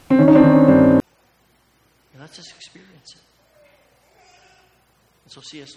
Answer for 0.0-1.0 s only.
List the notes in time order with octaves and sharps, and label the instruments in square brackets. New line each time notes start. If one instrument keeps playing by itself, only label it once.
[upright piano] C4
D#3 C#4
D#4
C4 D4
D#3
C#4
G2 C4 D4